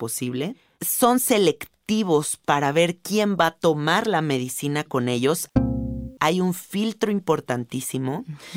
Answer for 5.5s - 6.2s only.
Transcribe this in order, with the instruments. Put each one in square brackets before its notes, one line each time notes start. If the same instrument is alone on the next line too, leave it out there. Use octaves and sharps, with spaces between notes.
[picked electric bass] C2 A#2 C4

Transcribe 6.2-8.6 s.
Hay un filtro importantísimo,